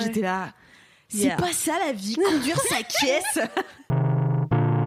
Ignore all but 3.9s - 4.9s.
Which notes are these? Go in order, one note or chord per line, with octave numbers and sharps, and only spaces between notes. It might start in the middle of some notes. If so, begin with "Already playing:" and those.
Already playing: C3 D#3
A#2 D3